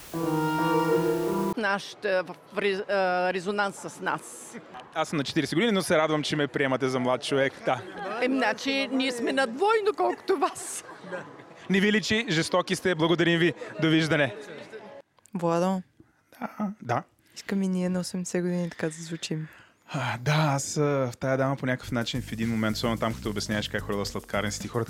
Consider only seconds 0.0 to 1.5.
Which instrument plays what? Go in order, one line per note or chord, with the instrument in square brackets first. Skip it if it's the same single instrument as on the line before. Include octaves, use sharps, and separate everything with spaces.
[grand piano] E3
[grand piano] D#3 [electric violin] A#4
[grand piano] E3
F3
G3